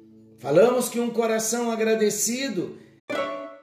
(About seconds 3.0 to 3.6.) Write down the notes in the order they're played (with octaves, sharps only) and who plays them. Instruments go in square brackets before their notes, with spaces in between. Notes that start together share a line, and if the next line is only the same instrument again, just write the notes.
[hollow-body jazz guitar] D5
D4
E5
C#5